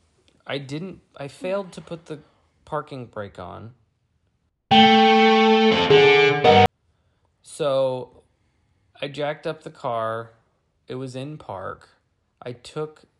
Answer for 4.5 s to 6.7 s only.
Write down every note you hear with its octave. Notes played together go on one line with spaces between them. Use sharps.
A3 G5
C4 A4
D3 G#4
G2 B3 A#4 D#5 F#5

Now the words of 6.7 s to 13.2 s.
So, I jacked up the car. It was in park. I took